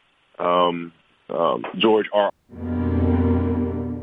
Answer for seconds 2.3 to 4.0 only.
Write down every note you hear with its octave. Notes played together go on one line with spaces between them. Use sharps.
F2 B2 D3 G3 A#3